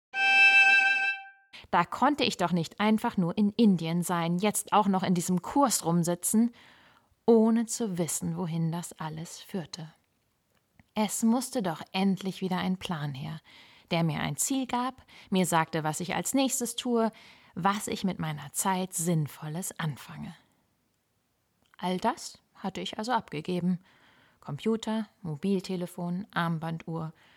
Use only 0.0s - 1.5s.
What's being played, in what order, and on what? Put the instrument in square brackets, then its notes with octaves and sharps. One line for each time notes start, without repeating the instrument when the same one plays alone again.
[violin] G5 E7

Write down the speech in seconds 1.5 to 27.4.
Da konnte ich doch nicht einfach nur in Indien sein, jetzt auch noch in diesem Kurs rumsitzen ohne zu wissen, wohin das alles führte. Es musste doch endlich wieder ein Plan her, der mir ein Ziel gab, mir sagte, was ich als nächstes tue, was ich mit meiner Zeit Sinnvolles anfange. All das hatte ich also abgegeben. Computer, Mobiltelefon, Armbanduhr